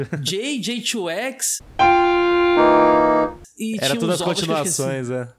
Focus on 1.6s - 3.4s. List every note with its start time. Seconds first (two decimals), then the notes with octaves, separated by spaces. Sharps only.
1.79 F4 G5
2.56 E3 A#3 D#4